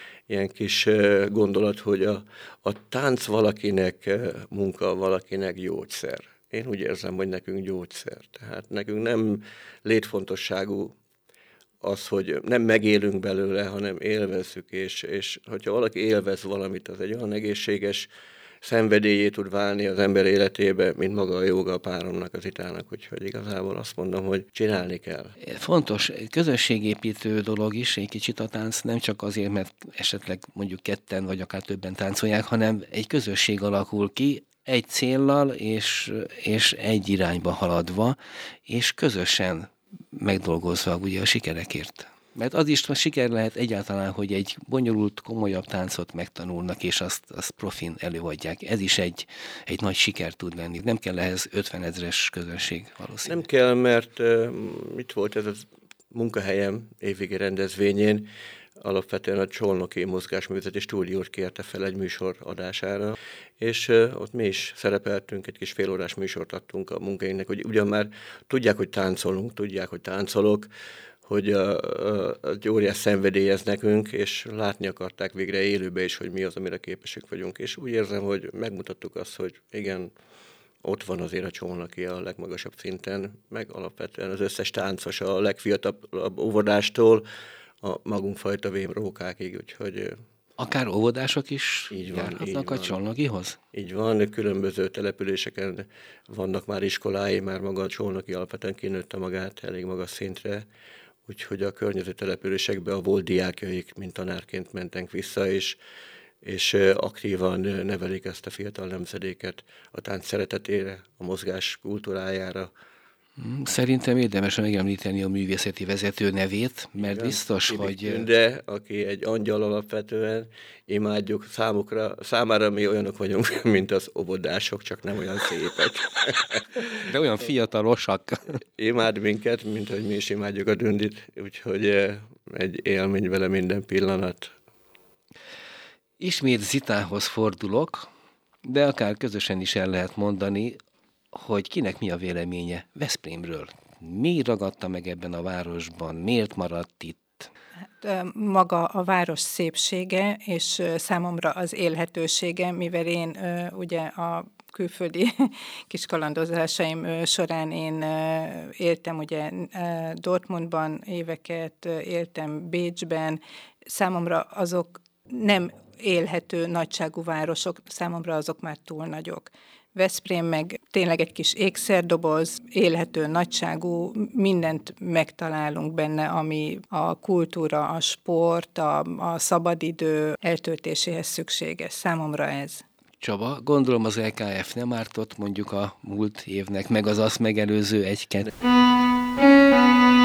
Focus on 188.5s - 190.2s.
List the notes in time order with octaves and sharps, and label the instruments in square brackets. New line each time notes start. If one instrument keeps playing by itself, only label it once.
[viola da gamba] B3
C#4
B3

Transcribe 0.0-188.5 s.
ilyen kis gondolat, hogy a, a tánc valakinek munka, valakinek gyógyszer. Én úgy érzem, hogy nekünk gyógyszer. Tehát nekünk nem létfontosságú az, hogy nem megélünk belőle, hanem élvezzük, és, és hogyha valaki élvez valamit, az egy olyan egészséges szenvedélyé tud válni az ember életébe, mint maga a joga a páromnak, az itának, úgyhogy igazából azt mondom, hogy csinálni kell. Fontos, közösségépítő dolog is egy kicsit a tánc, nem csak azért, mert esetleg mondjuk ketten vagy akár többen táncolják, hanem egy közösség alakul ki, egy céllal és, és egy irányba haladva, és közösen megdolgozva ugye a sikerekért. Mert az is siker lehet egyáltalán, hogy egy bonyolult, komolyabb táncot megtanulnak, és azt, azt profin előadják. Ez is egy, egy nagy siker tud lenni. Nem kell ehhez 50 ezres közönség valószínűleg. Nem kell, mert uh, mit volt ez a munkahelyem évvégi rendezvényén, alapvetően a Csolnoki Mozgásművészeti Stúdiót kérte fel egy műsor adására, és ott mi is szerepeltünk, egy kis félórás műsort adtunk a munkainknak, hogy ugyan már tudják, hogy táncolunk, tudják, hogy táncolok, hogy a óriás szenvedély ez nekünk, és látni akarták végre élőbe is, hogy mi az, amire képesek vagyunk. És úgy érzem, hogy megmutattuk azt, hogy igen, ott van azért a csónaki a legmagasabb szinten, meg alapvetően az összes táncos, a legfiatalabb óvodástól a magunk fajta rókákig, úgyhogy Akár óvodások is így van, így a Csolnokihoz? Így van, különböző településeken vannak már iskolái, már maga a Csolnoki alapvetően kinőtte magát elég magas szintre, úgyhogy a környező településekbe a volt diákjaik, mint tanárként mentek vissza, és, és aktívan nevelik ezt a fiatal nemzedéket a tánc szeretetére, a mozgás kultúrájára, szerintem érdemes megemlíteni a művészeti vezető nevét, mert Igen, biztos, Tibi hogy... De aki egy angyal alapvetően, imádjuk számukra, számára mi olyanok vagyunk, mint az obodások, csak nem olyan szépek. De olyan fiatalosak. Imád minket, mint hogy mi is imádjuk a dündit, úgyhogy egy élmény vele minden pillanat. Ismét Zitához fordulok, de akár közösen is el lehet mondani, hogy kinek mi a véleménye Veszprémről. Mi ragadta meg ebben a városban? Miért maradt itt? Hát, maga a város szépsége, és számomra az élhetősége, mivel én ugye a külföldi kis kalandozásaim során én éltem ugye Dortmundban éveket, éltem Bécsben, számomra azok nem élhető nagyságú városok, számomra azok már túl nagyok. Veszprém meg tényleg egy kis ékszerdoboz, élhető nagyságú, mindent megtalálunk benne, ami a kultúra, a sport, a, a szabadidő eltöltéséhez szükséges. Számomra ez. Csaba, gondolom az LKF nem ártott mondjuk a múlt évnek, meg az azt megelőző egy-kettő